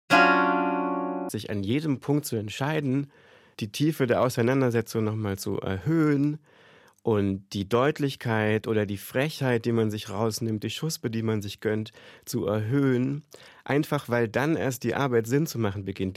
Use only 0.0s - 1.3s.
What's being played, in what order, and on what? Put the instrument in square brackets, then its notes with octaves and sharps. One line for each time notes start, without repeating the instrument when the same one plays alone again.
[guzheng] F#3 C#4 D4 F4 F#4